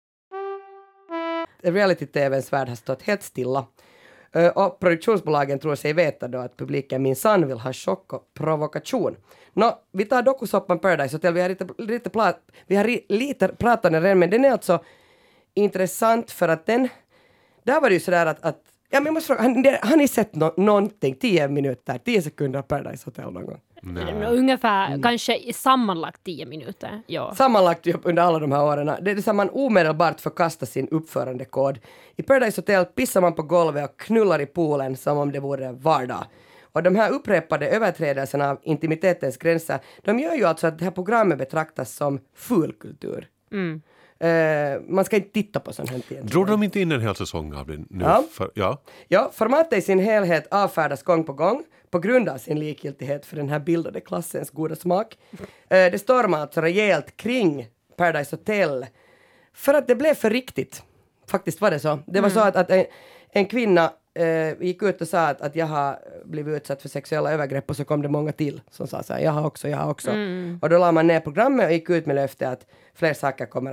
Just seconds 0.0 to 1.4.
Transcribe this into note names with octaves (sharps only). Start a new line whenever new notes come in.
G4
E4